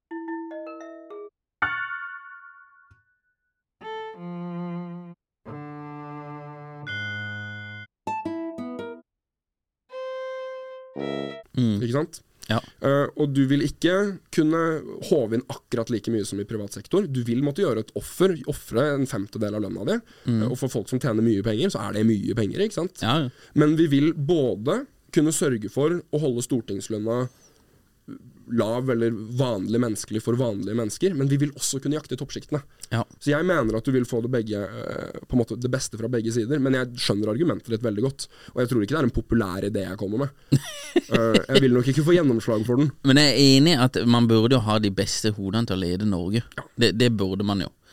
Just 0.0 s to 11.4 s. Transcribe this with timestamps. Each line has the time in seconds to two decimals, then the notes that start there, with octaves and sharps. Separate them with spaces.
0.11 E4
0.28 E4
0.51 D#5
0.67 A#4
0.80 E5
1.10 G#4
1.62 C#6 F6 F#6 A6 C#7
3.82 A4
4.18 F3
5.45 D3 D4
6.87 G#2 F#6 C7 G7
8.07 A5
8.25 E4
8.58 B3
8.79 A#4
9.91 C5
10.96 C#2 A#4 E5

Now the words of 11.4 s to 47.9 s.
Ikke sant? Ja. Uh, og du vil ikke kunne håve inn akkurat like mye som i privat sektor. Du vil måtte gjøre et offer, ofre en femtedel av lønna di. Eh, og for folk som tjener mye penger, så er det mye penger. ikke sant? Ja. Men vi vil både kunne sørge for å holde stortingslønna lav eller vanlig menneskelig for vanlige mennesker, men vi vil også kunne jakte toppsjiktene. ja. Så jeg mener at du vil få det, begge, eh, på en måte det beste fra begge sider, men jeg skjønner argumentet ditt veldig godt. Og jeg tror ikke det er en populær idé jeg kommer med. Eh, jeg vil nok ikke få gjennomslag for den. Men jeg er enig i at man burde jo ha de beste hodene til å lede Norge. Det, det burde man jo.